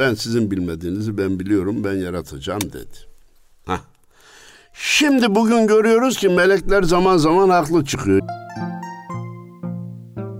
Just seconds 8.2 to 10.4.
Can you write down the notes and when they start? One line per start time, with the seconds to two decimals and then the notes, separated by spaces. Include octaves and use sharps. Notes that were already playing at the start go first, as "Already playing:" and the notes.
Already playing: A2 F3 E5
8.29 F5
8.49 A5
8.56 A2 F3 G5
8.83 A#5
9.09 A#2 F3 C6
9.63 A#2 F3
10.17 A2 G3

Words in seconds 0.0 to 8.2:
Ben sizin bilmediğinizi ben biliyorum, ben yaratacağım dedi. Heh. Şimdi bugün görüyoruz ki melekler zaman zaman haklı çıkıyor.